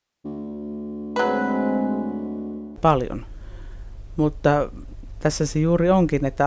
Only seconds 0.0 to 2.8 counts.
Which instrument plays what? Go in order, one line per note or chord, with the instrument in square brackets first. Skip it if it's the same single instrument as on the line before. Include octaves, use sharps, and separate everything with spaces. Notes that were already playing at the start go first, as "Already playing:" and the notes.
[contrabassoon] D2
[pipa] F#3 B4 [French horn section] G#3 C4